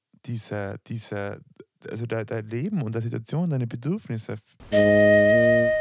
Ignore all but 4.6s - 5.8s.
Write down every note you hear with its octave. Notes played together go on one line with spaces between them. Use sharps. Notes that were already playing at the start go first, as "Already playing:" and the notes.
G#2 D#5
A#2